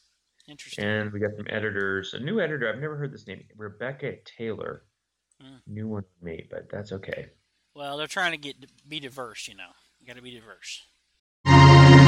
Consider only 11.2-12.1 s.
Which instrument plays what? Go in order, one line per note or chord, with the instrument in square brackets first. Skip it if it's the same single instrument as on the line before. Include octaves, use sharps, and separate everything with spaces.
[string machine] F2 C#3 F3 A#5 C6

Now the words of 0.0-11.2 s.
Interesting. And we got some editors. A new editor. I've never heard this name. Rebecca Taylor. Hmm. New one for me, but that's okay. Well, they're trying to get be diverse. You know, you got to be diverse.